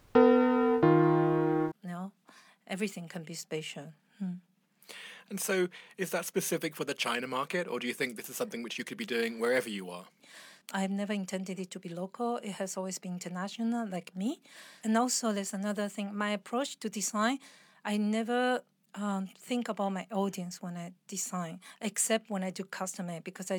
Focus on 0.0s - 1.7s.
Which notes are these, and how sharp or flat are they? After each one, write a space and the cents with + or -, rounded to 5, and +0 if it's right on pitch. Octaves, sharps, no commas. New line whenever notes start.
B3 +25 A#4 -40
D#3 +10 F4 +0